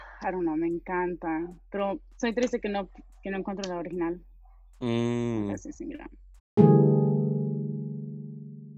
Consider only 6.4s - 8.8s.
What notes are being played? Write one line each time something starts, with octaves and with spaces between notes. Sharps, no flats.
D3 E3 G3 A3 G#4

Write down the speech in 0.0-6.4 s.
I don't know, me encanta. Pero soy triste que no, que no encuentro la original. mm.